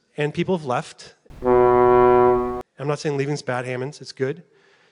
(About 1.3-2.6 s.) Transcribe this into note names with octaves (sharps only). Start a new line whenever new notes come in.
B2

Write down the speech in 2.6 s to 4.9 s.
I'm not saying leaving's bad, Hammonds, it's good.